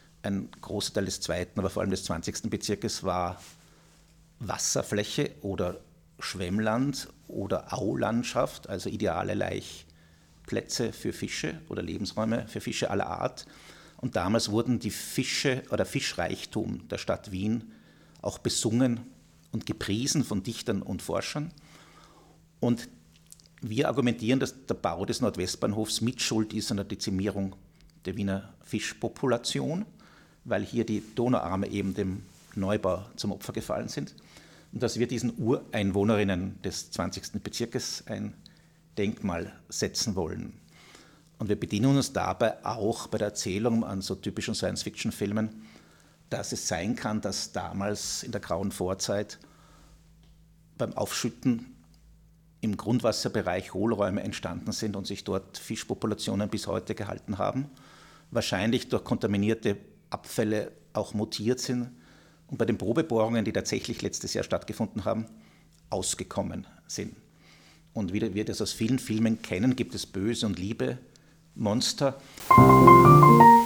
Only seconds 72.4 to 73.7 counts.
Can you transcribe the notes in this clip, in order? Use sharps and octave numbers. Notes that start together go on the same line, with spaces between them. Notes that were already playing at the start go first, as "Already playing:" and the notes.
C6
C2
C6
F3
C6
D3 D6
C6
A#3
A#5